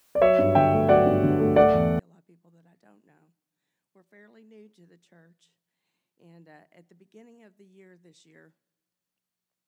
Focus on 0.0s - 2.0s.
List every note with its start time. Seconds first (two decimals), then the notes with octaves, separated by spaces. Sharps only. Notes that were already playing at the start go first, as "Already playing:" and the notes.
0.15 D5
0.22 F#3 C#5 E5
0.38 G2
0.55 D3 E5 G5
0.72 A3
0.89 F#3 D5 F#5
1.06 G2
1.23 D3
1.39 A3
1.56 A3 D5 F#5
1.73 E2